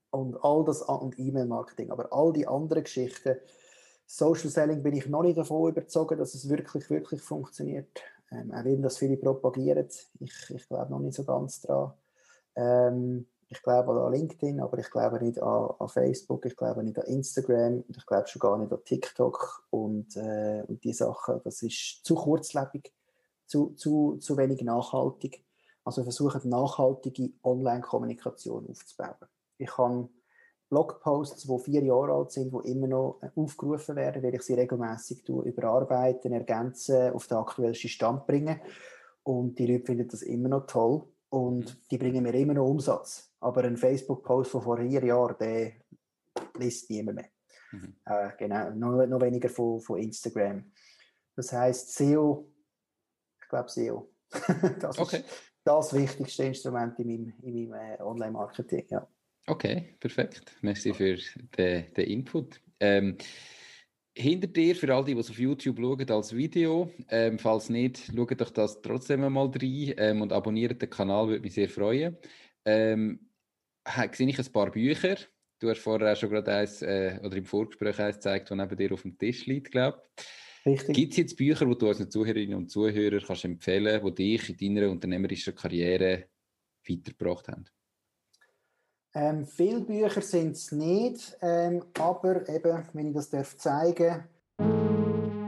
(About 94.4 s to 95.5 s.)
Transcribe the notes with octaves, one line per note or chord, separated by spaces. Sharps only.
G#2 E3 G#3 A3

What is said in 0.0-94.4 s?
Und all das, und E-Mail Marketing. Aber all die anderen Geschichten, Social Selling bin ich noch nicht davon überzeugt, dass es wirklich, wirklich funktioniert. Ähm, auch wenn das viele propagieren. Ich, ich glaube noch nicht so ganz dran. Ähm, ich glaube an LinkedIn, aber ich glaube nicht an, an, Facebook, ich glaube nicht an Instagram und ich glaube schon gar nicht an TikTok und, äh, und die Sachen. Das ist zu kurzlebig, zu, zu, zu wenig nachhaltig. Also versuchen nachhaltige Online-Kommunikation aufzubauen. Ich habe Blogposts, die vier Jahre alt sind, die immer noch äh, aufgerufen werden, werde ich sie regelmäßig überarbeiten, ergänzen, auf den aktuellsten Stand bringen. Und die Leute finden das immer noch toll und mhm. die bringen mir immer noch Umsatz. Aber ein Facebook-Post von vor vier Jahren, der liest niemand mehr. Mhm. Äh, genau, noch, noch weniger von, von Instagram. Das heißt SEO, ich glaube SEO. das okay. ist das wichtigste Instrument in meinem, in meinem äh, Online-Marketing, ja. Okay, perfekt. Merci für den, den Input. Ähm, hinter dir, für all die, die es auf YouTube schauen, als Video. Ähm, falls nicht, schaut doch das trotzdem einmal rein ähm, und abonniert den Kanal, würde mich sehr freuen. Ähm, sehe ich ein paar Bücher. Du hast vorher auch schon gerade eins, äh, oder im Vorgespräch eins gezeigt, das neben dir auf dem Tisch liegt, glaube ich. Gibt es jetzt Bücher, die du unseren Zuhörerinnen und Zuhörern kannst empfehlen, die dich in deiner unternehmerischen Karriere weitergebracht haben? Ähm, viele Bücher sind es nicht, ähm, aber eben, wenn ich das darf zeigen